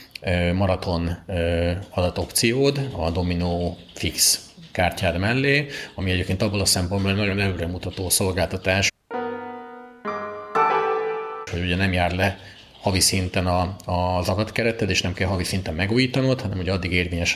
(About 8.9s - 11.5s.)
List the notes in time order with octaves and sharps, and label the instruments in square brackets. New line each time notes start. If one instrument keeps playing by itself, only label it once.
[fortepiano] B3 A#4
G#3 D6
[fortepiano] G4 F#5 A5 [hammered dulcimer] A4 D6
[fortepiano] G4 B4 G#5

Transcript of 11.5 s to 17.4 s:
hogy ugye nem jár le havi szinten a, az adatkereted, és nem kell havi szinten megújítanod, hanem ugye addig érvényes,